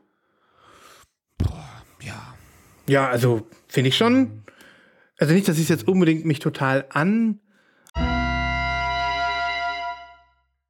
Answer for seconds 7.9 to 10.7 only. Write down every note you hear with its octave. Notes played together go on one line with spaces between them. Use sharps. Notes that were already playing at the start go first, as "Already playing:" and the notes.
C2 E3 B3 F5 B5